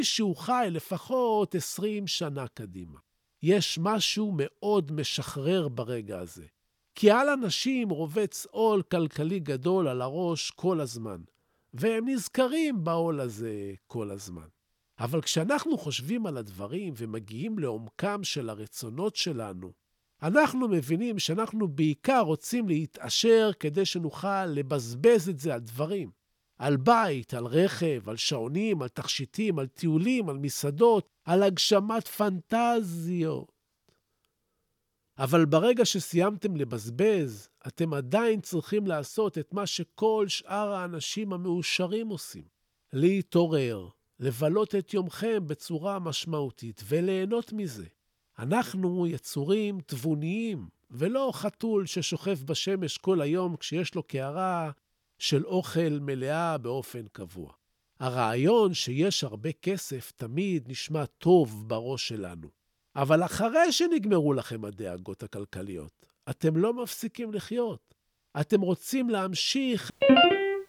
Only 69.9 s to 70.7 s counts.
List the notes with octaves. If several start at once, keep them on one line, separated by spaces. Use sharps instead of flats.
C#5
C4
F5
F4
G4